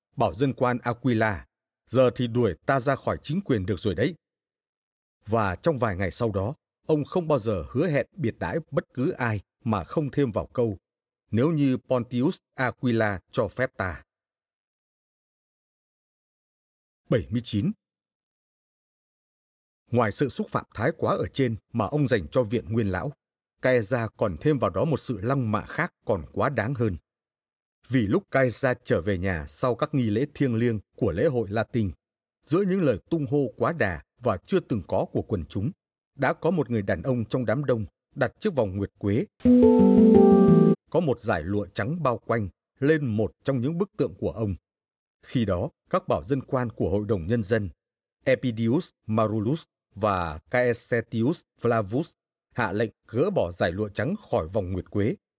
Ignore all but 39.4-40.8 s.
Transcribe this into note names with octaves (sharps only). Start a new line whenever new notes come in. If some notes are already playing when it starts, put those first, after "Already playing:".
B3
A4
G3
A3
G4
F#3
E3